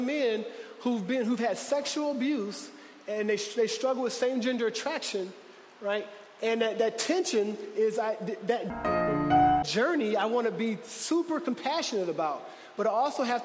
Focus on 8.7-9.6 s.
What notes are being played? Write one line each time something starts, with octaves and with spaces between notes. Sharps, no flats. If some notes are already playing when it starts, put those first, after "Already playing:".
Already playing: D2 A#3
F3 D#5
D3
D2 F#5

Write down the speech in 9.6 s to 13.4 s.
journey I want to be super compassionate about. But I also have